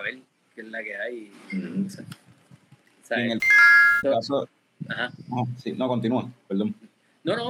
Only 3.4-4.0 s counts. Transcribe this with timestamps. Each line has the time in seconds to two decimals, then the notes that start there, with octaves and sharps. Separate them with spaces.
3.42 C7
3.50 G#6
3.58 F6